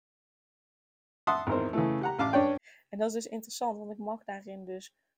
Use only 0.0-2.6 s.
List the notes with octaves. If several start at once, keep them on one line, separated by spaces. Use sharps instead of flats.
E5 F#5 A5 C6 D#6
G#1 E2 A#4 C5
C#3 E3 A3
G4 F#5 A#5
A1 F5 A5 D6
G2 C#4 D4 C#5 D5 G5